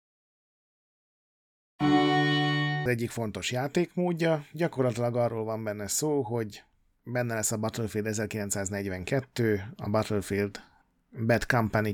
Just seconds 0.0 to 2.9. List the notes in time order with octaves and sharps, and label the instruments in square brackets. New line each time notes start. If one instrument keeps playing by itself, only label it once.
[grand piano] D3 [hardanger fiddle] F#4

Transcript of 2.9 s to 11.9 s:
egyik fontos játékmódja. Gyakorlatilag arról van benne szó, hogy benne lesz a Battlefield 1942, a Battlefield Bad Company